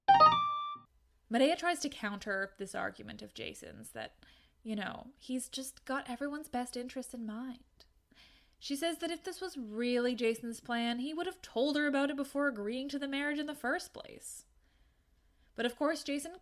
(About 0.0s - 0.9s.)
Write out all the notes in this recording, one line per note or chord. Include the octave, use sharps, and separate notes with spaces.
G5
A#5
D#5
A#5
D6